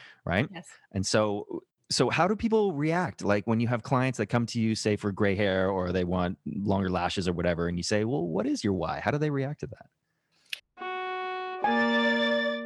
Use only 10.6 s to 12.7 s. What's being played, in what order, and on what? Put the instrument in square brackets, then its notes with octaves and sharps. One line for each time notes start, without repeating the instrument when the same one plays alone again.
[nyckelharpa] F#4
[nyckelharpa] A#3 [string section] D5 A6 [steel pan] G#5